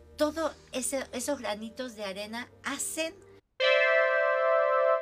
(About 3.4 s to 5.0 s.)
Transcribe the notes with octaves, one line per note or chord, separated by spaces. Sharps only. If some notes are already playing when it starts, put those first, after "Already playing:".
C5 D5 E5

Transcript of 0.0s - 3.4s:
todo esos granitos de arena hacen